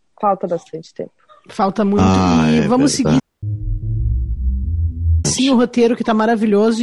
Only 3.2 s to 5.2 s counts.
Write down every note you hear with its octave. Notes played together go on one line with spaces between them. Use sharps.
G#2
E1
A2
B1
G#1
C2
E2
E2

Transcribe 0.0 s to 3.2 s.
falta bastante tempo. Falta muito. Ah, e é vamos verdade.